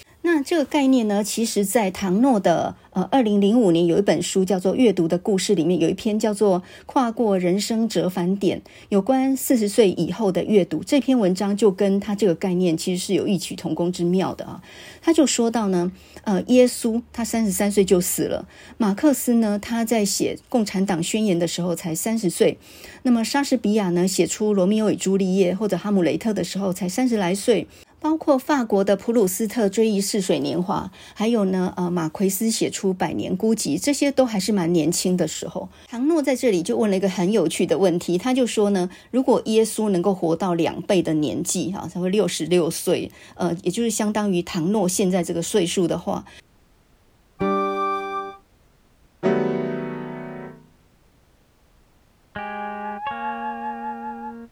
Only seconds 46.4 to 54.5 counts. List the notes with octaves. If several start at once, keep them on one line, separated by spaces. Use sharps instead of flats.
G3 D4 G5 D6
D#3 F#3 G3 A3 B3
G#3 G4 G#5
A#3 C#5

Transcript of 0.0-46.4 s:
那这个概念呢，其实，在唐诺的呃二零零五年有一本书叫做《阅读的故事》里面，有一篇叫做《跨过人生折返点》，有关四十岁以后的阅读。这篇文章就跟他这个概念其实是有异曲同工之妙的啊。他就说到呢，呃，耶稣他三十三岁就死了，马克思呢他在写《共产党宣言》的时候才三十岁，那么莎士比亚呢写出《罗密欧与朱丽叶》或者《哈姆雷特》的时候才三十来岁。包括法国的普鲁斯特追忆似水年华，还有呢，呃，马奎斯写出《百年孤寂》，这些都还是蛮年轻的时候。唐诺在这里就问了一个很有趣的问题，他就说呢，如果耶稣能够活到两倍的年纪，哈，才会六十六岁，呃，也就是相当于唐诺现在这个岁数的话，